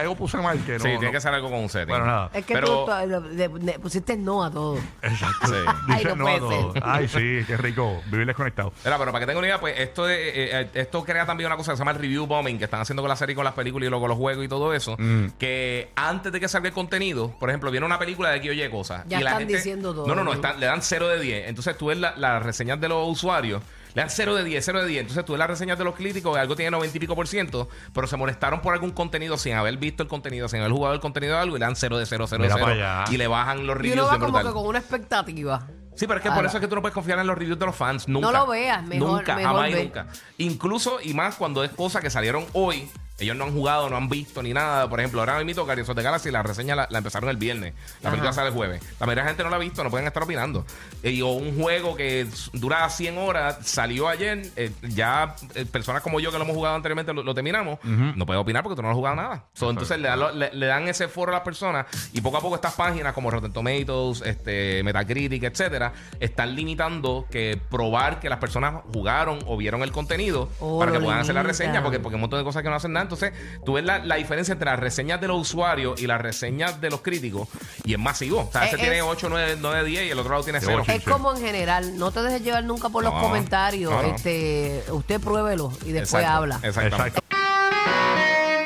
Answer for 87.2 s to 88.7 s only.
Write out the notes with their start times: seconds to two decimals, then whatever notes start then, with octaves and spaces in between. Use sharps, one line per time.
87.32 G4
87.72 G#4
87.86 F#3 B4
88.16 D#4